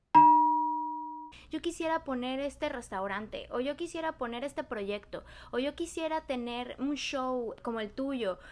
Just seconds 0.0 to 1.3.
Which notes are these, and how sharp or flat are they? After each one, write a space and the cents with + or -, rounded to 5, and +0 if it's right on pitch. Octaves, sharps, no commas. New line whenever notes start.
D#4 -40 A#5 +45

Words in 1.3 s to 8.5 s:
yo quisiera poner este restaurante, o yo quisiera poner este proyecto, o yo quisiera tener un show como el tuyo,